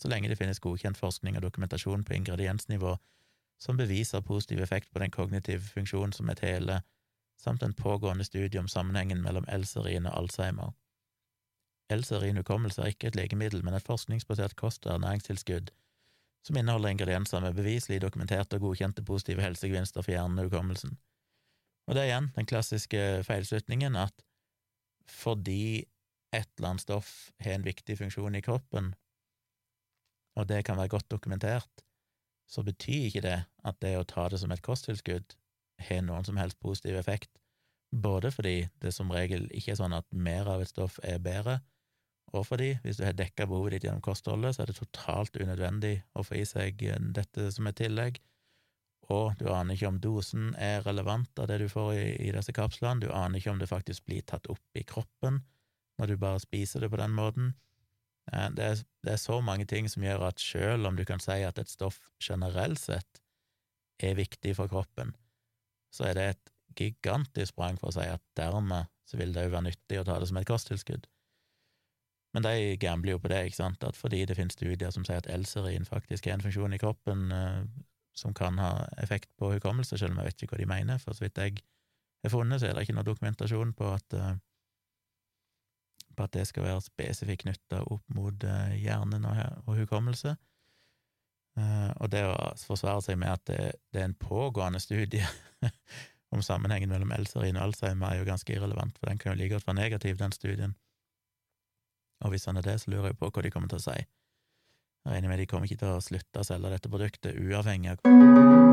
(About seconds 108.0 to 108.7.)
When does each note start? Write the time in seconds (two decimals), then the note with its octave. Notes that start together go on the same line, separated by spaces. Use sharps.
108.05 B3 C#5
108.20 C#3
108.36 C#3
108.51 E3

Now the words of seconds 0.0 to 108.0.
så lenge det finnes godkjent forskning og dokumentasjon på ingrediensnivå som beviser positiv effekt på den kognitive funksjonen som et hele, samt en pågående studie om sammenhengen mellom L-serin og Alzheimer. L-serin hukommelse er ikke et legemiddel, men et forskningsbasert kost- og ernæringstilskudd som inneholder ingredienser med beviselig dokumenterte og godkjente positive helsegevinster for hjernen og hukommelsen. Og det er igjen den klassiske feilslutningen at fordi et eller annet stoff har en viktig funksjon i kroppen, og det kan være godt dokumentert, så betyr ikke det at det å ta det som et kosttilskudd har noen som helst positiv effekt, både fordi det som regel ikke er sånn at mer av et stoff er bedre, og fordi hvis du har dekka behovet ditt gjennom kostholdet, så er det totalt unødvendig å få i seg eh, dette som et tillegg, og du aner ikke om dosen er relevant av det du får i, i disse kapslene, du aner ikke om det faktisk blir tatt opp i kroppen når du bare spiser det på den måten. Eh, det er, det er så mange ting som gjør at selv om du kan si at et stoff generelt sett er viktig for kroppen, så er det et gigantisk sprang for å si at dermed så vil det jo være nyttig å ta det som et kosttilskudd. Men de gambler jo på det, ikke sant, at fordi det finnes studier som sier at L-serin faktisk er en funksjon i kroppen eh, som kan ha effekt på hukommelse, selv om jeg vet ikke hva de mener, for så vidt jeg har funnet, så er det ikke noe dokumentasjon på at eh, på at det skal være spesifikt knytta opp mot eh, hjernen og, hukommelse. Uh, og det å forsvare seg med at det, det er en pågående studie om sammenhengen mellom L-serin og Alzheimer, er jo ganske irrelevant, for den kan jo like godt være negativ, den studien. Og hvis han er det, så lurer jeg på hva de kommer til å si. Jeg regner med de kommer ikke til å slutte å selge dette produktet uavhengig av